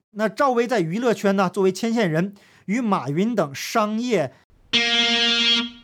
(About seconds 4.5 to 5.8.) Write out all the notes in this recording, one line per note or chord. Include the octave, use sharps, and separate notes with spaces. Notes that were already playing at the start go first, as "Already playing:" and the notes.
A#3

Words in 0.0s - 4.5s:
那赵薇在娱乐圈呢，作为牵线人，与马云等商业